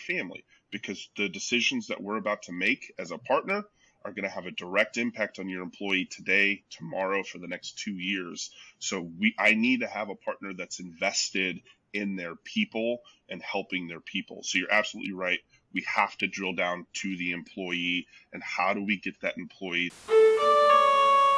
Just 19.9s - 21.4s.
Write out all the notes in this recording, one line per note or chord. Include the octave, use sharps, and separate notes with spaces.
A4
D5
C#5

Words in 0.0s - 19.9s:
family because the decisions that we're about to make as a partner are going to have a direct impact on your employee today, tomorrow, for the next two years. So we, I need to have a partner that's invested in their people and helping their people. So you're absolutely right we have to drill down to the employee and how do we get that employee